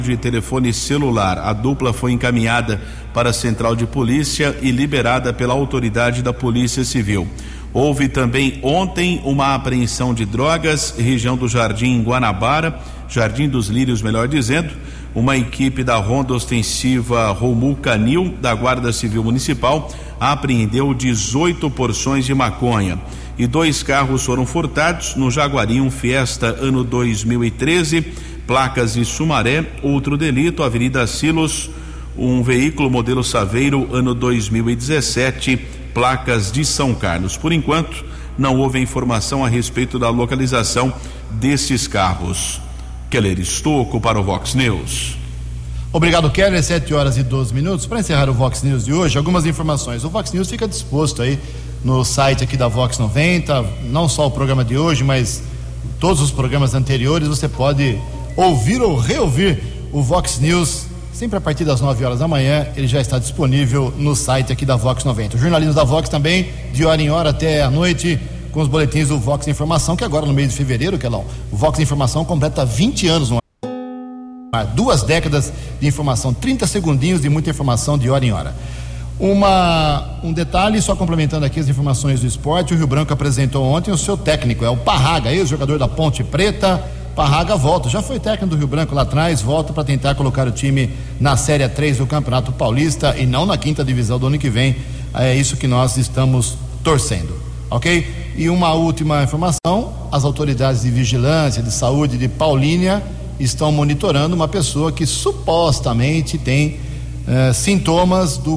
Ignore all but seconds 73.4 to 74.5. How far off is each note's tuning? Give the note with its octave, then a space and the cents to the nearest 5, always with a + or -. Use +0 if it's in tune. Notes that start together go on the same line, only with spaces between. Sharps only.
B3 +35 G#4 +0